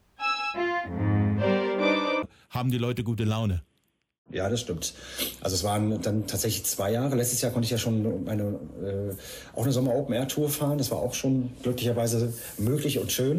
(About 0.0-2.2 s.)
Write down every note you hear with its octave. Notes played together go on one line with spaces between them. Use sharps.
G#5 E6
F4
F2 G#2
G3 B3 G4 A#4 C5 D5
D4 D#4 B4 C5 D6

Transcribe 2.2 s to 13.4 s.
äh, haben die Leute gute Laune. Ja, das stimmt. Also es waren dann tatsächlich zwei Jahre. Letztes Jahr konnte ich ja schon eine, äh, auch eine Sommer-Open-Air-Tour fahren. Das war auch schon glücklicherweise möglich und schön.